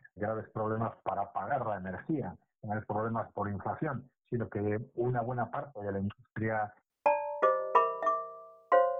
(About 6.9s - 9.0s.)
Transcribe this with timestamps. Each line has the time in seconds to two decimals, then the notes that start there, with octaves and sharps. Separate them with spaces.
7.06 D5 A5 A#5
7.42 F4 G4 C5 D#5 D6
7.75 A#4 E5 B5 D6
8.02 E5 D6
8.72 C5 C#5 F5 C6